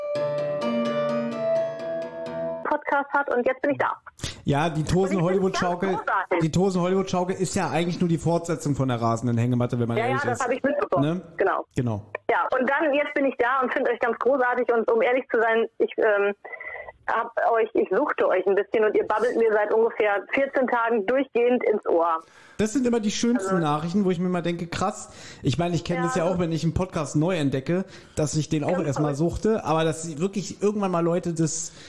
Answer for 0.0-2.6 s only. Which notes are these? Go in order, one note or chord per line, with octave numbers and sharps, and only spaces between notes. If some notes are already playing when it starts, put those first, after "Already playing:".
Already playing: D5
D3
F#2
A#3 D5
D3 D5
A#3 D#5
D3 E5
D#3 C#5
E2
E2
E2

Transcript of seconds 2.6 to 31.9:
Podcast hat und jetzt bin ich da. Ja, die Tosen Hollywood Schaukel, die Tosen Hollywood Schaukel ist ja eigentlich nur die Fortsetzung von der rasenden Hängematte, wenn man Ja, ja, ehrlich das ist. habe ich mitbekommen. Ne? Genau. Genau. Ja, und dann, jetzt bin ich da und finde euch ganz großartig und um ehrlich zu sein, ich ähm, hab euch, ich suchte euch ein bisschen und ihr babbelt mir seit ungefähr 14 Tagen durchgehend ins Ohr. Das sind immer die schönsten Nachrichten, wo ich mir mal denke, krass. Ich meine, ich kenne Ja, das ja auch, wenn ich einen Podcast neu entdecke, dass ich den auch erstmal suchte, aber dass wirklich irgendwann mal Leute das